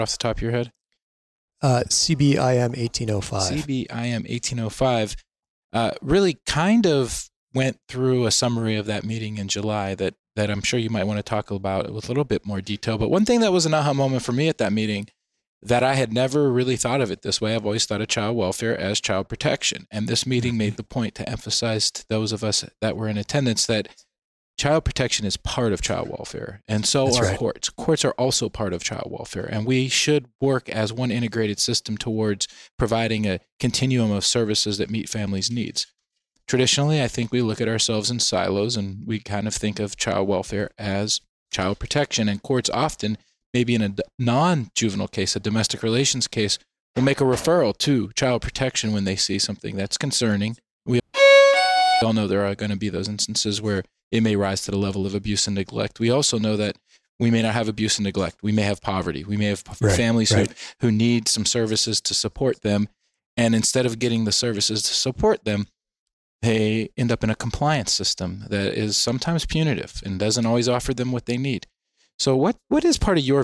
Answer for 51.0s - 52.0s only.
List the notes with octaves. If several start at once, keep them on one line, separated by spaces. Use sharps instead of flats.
C#5
F#5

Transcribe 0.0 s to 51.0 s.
off the top of your head? Uh, CBIM 1805. CBIM 1805 uh, really kind of went through a summary of that meeting in July that that I'm sure you might want to talk about with a little bit more detail. But one thing that was an aha moment for me at that meeting that I had never really thought of it this way. I've always thought of child welfare as child protection. And this meeting made mm-hmm. the point to emphasize to those of us that were in attendance that child protection is part of child welfare. And so That's are right. courts. Courts are also part of child welfare. And we should work as one integrated system towards providing a continuum of services that meet families' needs traditionally, I think we look at ourselves in silos and we kind of think of child welfare as child protection. And courts often, maybe in a non juvenile case, a domestic relations case, will make a referral to child protection when they see something that's concerning. We